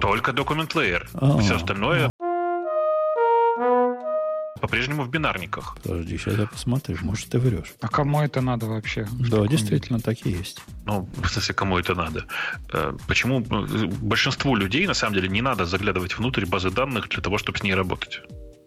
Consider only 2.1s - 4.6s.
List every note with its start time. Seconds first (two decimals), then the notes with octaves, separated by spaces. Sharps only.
2.21 F4
2.64 D#5
3.16 A#4
3.58 B3
4.03 D#5